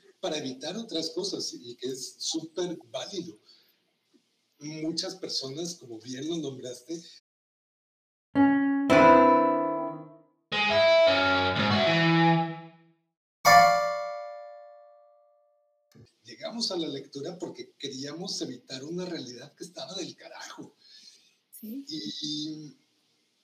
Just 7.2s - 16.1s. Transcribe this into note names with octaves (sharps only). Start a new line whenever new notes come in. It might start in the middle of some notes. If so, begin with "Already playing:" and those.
C#4
D#3 C4 D4 E4 B4
G#3
E4
F#2 C#4
D#2 G#2
F#4 E5
E3
D5 F5 B5 C#6